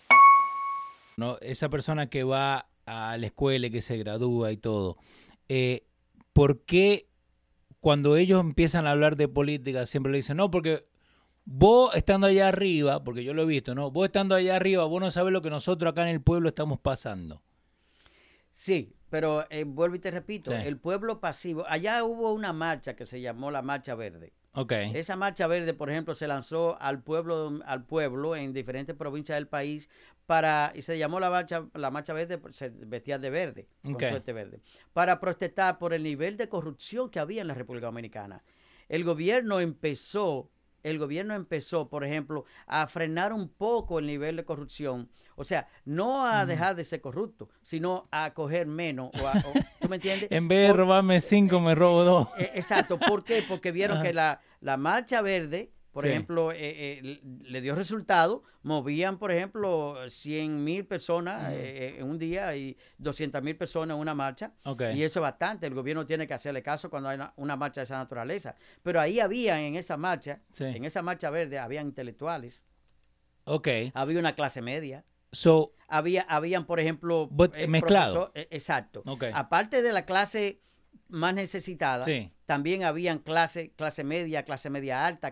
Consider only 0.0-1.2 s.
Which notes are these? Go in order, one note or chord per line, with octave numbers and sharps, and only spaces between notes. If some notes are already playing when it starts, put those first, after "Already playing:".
C#6